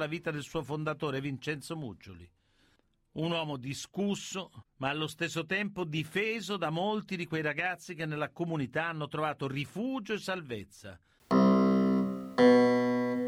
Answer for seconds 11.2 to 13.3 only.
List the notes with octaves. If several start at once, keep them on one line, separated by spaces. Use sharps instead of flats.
C2
B2